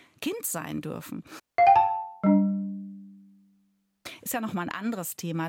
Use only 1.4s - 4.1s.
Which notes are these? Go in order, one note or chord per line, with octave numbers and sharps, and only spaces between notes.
F5
G5
A5
G3 D4